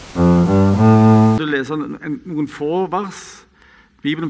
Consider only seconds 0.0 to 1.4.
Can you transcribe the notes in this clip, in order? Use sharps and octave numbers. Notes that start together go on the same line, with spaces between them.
F2
G2
A2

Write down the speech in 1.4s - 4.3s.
du leser noen få vers. Bibelen